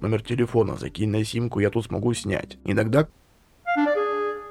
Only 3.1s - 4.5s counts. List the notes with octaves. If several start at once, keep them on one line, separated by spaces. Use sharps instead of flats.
F5
D4
D5
G#4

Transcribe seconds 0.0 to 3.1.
номер телефона. Закинь на симку, я тут смогу снять. Иногда к